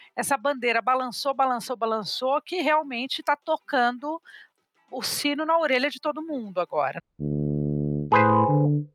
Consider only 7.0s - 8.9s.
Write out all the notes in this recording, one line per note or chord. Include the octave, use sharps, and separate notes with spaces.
D2
A2 G#4 B4 C5
D3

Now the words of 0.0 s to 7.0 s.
essa bandeira balançou, balançou, balançou, que realmente está tocando o sino na orelha de todo mundo agora.